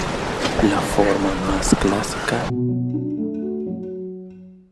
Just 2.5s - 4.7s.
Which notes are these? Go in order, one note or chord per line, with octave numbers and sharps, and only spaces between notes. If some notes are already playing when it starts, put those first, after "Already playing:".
Already playing: B2
F#3
D4
A3
F#4
F#3